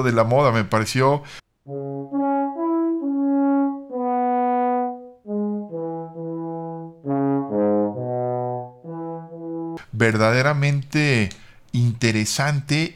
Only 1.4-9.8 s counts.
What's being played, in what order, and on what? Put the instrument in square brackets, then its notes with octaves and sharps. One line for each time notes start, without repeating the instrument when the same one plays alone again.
[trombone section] C#3
C#4
E4
C#4
B3
G#3
E3
E3
C#3
G#2
B2
E3
E3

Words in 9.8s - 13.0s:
verdaderamente interesante